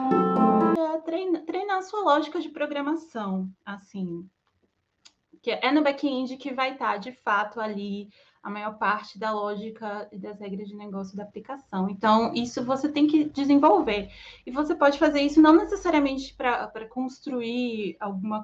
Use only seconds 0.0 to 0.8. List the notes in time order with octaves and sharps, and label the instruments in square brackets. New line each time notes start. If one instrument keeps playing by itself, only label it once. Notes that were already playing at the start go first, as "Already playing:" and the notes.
Already playing: [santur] C4
[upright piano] F#3 [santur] A4
[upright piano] A3 [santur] C4
[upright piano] G#3
[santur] E4